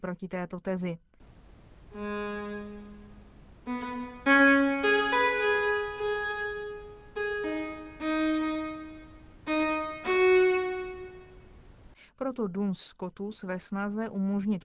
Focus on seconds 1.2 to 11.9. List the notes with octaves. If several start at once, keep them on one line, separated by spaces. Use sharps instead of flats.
G#3
B3
C#4
G#4
B4
G#4
G#4
G#4
D#4
D#4
D#4
F#4